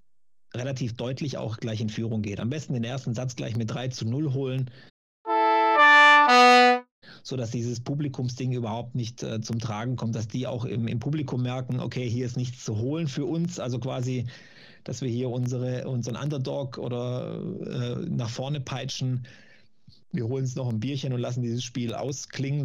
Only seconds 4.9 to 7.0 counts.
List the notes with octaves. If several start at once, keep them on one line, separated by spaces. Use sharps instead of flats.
E4 A4
D4 D5
B3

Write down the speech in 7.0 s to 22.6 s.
sodass dieses Publikumsding überhaupt nicht äh, zum Tragen kommt, dass die auch im, im, Publikum merken, okay, hier ist nichts zu holen für uns, also quasi, dass wir hier unsere, unseren Underdog oder äh, nach vorne peitschen. Wir holen uns noch ein Bierchen und lassen dieses Spiel ausklingen.